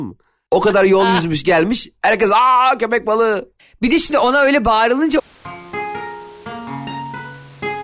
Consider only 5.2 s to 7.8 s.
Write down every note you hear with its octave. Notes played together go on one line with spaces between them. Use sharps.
F3
G#4
A#4
A#3
C#3
A#5
B4
G#4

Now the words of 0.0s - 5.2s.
mı? O kadar yol yüzmüş gelmiş. Herkes aa köpek balığı. Bir de şimdi ona öyle bağırılınca